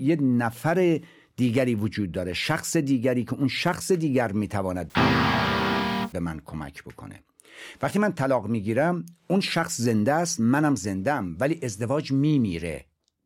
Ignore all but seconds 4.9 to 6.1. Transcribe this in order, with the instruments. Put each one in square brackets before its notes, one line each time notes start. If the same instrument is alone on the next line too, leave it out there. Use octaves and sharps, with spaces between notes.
[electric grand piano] E2 A2 C3 [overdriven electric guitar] G3 A#3